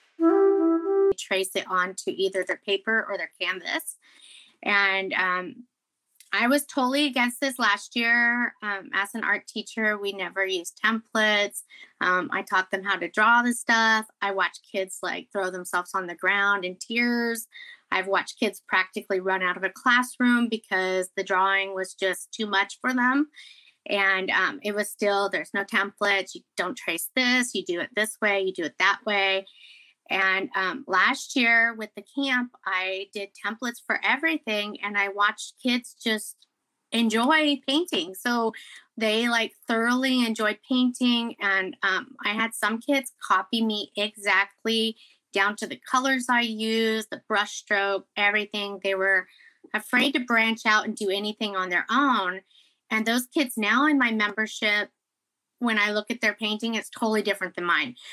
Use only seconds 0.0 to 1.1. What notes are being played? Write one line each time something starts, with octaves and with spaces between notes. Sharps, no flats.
E4
G4
E4
G4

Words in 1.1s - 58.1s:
trace it onto either their paper or their canvas. And um, I was totally against this last year. Um, as an art teacher, we never used templates. Um, I taught them how to draw the stuff. I watched kids like throw themselves on the ground in tears. I've watched kids practically run out of a classroom because the drawing was just too much for them. And um, it was still, there's no templates. You don't trace this, you do it this way, you do it that way. And um, last year with the camp, I did templates for everything and I watched kids just enjoy painting. So they like thoroughly enjoyed painting. And um, I had some kids copy me exactly down to the colors I use, the brush stroke, everything. They were afraid to branch out and do anything on their own. And those kids now in my membership, when I look at their painting, it's totally different than mine.